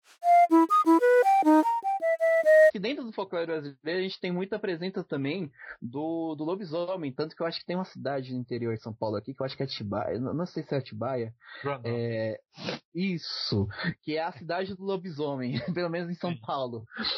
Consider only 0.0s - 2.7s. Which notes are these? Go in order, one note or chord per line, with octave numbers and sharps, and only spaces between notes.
F5
E4
D#6
E4
B4
G5
D#4
A#5
G5
E5
E5
D#5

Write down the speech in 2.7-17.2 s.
que dentro do folclore brasileiro a gente tem muita presença também do, do lobisomem. Tanto que eu acho que tem uma cidade no interior de São Paulo aqui, que eu acho que é Atibaia. Não, sei se é Atibaia. É, isso, que é a cidade do lobisomem, pelo menos em São Paulo.